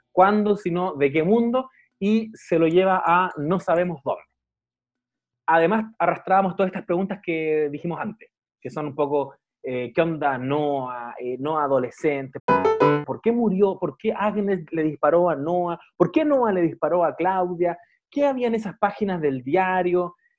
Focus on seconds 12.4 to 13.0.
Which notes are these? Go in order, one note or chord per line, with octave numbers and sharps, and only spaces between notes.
F#2 B4
A4
D3 B4